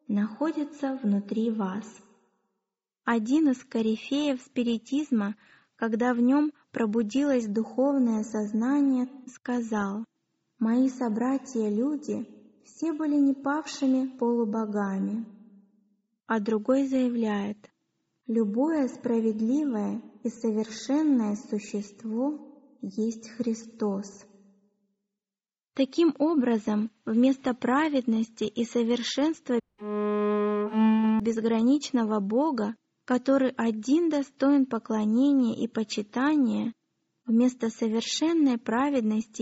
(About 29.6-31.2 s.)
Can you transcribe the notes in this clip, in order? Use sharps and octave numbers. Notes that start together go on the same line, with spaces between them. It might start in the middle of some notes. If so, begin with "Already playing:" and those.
G#3
A3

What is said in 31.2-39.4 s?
безграничного Бога, который один достоин поклонения и почитания, вместо совершенной праведности